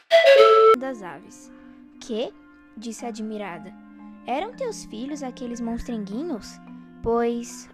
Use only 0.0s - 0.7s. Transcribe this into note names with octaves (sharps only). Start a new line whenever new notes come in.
E5
C#5
A4